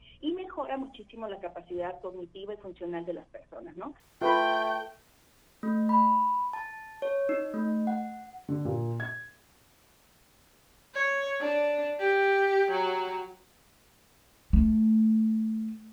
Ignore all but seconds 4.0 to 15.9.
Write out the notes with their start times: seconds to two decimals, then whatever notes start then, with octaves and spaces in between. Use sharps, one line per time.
4.21 A3 F4 B4 G5 B5
5.63 A3
5.89 B5
6.53 A5
7.02 C#5
7.29 D#4
7.54 A3
7.87 F#5
8.49 D3
8.65 A#2
9.00 G#6
10.94 C#5
11.40 D4
11.99 G4
12.71 F#3
14.53 A3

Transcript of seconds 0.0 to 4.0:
y mejora muchísimo la capacidad cognitiva y funcional de las personas, ¿no?